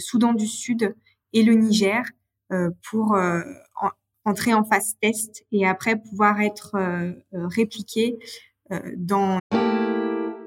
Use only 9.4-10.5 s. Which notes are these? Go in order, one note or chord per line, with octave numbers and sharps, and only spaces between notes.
A3 A#3 E4 G4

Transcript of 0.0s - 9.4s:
Soudan du Sud et le Niger, euh, pour entrer en phase test et après pouvoir être répliqués dans